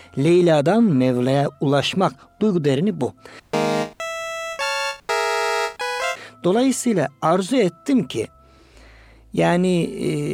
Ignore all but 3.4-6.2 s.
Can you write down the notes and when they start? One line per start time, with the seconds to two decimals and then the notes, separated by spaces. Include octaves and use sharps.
3.53 D#3 G#3 A#3
4.00 E5
4.59 C#5 A5 F6
5.09 G#4 A#4 E5
5.80 B4 G#5
6.00 C5 E5 F5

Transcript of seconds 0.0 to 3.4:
Leyla'dan Mevla'ya ulaşmak. Duygu derini bu.